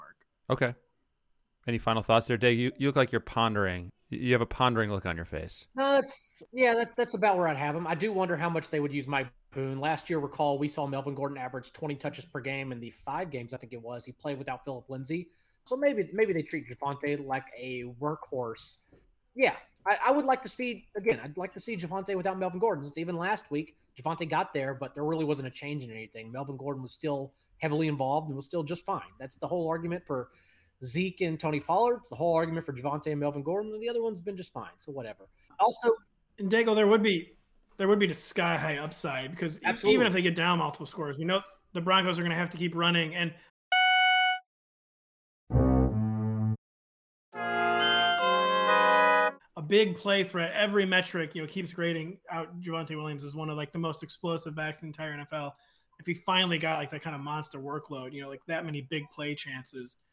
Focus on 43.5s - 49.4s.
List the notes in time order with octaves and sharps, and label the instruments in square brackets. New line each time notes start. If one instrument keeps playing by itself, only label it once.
[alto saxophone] F#5
[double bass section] C2
A2
[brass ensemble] A#2 F3 G#4 [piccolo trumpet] F5
[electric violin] G6
[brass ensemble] F#3 G#3 C#4 [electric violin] C5
[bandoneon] B4 D#5 G#5 [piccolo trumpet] B5